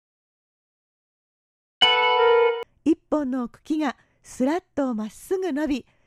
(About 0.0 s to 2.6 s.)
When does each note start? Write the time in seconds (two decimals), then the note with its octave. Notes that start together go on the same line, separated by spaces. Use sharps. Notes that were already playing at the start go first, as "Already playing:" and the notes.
1.82 A4 B4 F#5
2.17 A#4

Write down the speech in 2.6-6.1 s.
一本の茎がすらっとまっすぐ伸び